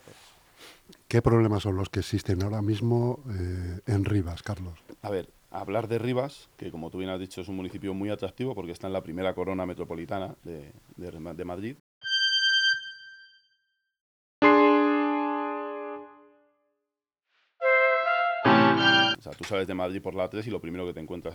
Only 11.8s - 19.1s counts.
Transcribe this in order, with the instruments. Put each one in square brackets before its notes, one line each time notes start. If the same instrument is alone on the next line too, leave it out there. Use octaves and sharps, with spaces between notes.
[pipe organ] G6
[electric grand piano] D4 G#4 C6 C7
[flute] C5 [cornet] E5
[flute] F5
[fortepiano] A2 C3 E3 [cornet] C#4 [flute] G4 [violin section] A5
[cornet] G3 [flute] G5 [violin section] F6 G6